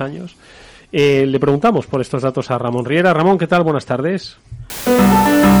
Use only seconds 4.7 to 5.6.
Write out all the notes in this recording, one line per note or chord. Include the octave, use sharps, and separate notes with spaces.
B3
C2
A4
D4
C2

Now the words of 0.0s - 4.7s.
años. Eh, le preguntamos por estos datos a Ramón Riera. Ramón, ¿qué tal? Buenas tardes.